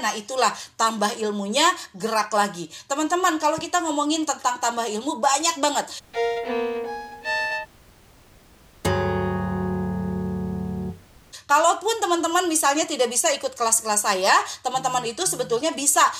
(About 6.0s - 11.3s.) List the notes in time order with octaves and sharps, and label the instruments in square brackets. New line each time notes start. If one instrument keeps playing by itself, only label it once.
[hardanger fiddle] A#4 F5
A#3 B3
G#5
D#5 A5
[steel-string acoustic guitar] D2 G2 F#3 G#4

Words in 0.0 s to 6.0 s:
Nah itulah tambah ilmunya, gerak lagi. Teman-teman, kalau kita ngomongin tentang tambah ilmu banyak banget.